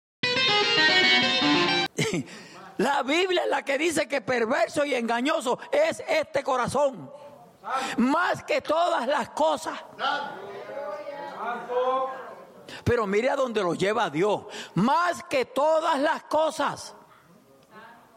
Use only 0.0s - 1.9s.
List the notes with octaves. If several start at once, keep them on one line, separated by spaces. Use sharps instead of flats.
B4
C5
G#4
A#4
D#4
F#4
B3
C5
D3
F3
G5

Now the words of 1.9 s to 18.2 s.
La Biblia es la que dice que perverso y engañoso es este corazón. Más que todas las cosas. Pero mire a dónde lo lleva Dios. Más que todas las cosas.